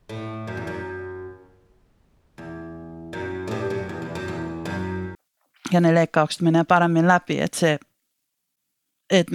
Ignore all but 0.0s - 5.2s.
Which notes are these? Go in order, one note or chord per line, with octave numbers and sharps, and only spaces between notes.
A2
F#2
E2
F#2
E2
F#2
A2
G2
F#2
E2
E2
F#2
E2
F#2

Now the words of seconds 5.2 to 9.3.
ja ne leikkaukset menee paremmin läpi, että se että